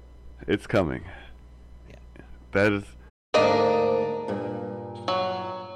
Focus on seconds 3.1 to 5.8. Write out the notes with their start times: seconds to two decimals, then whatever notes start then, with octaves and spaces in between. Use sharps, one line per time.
3.34 D2 G#2 A#3 D4 A#4 D#5
4.28 G2 A#2
5.08 F#3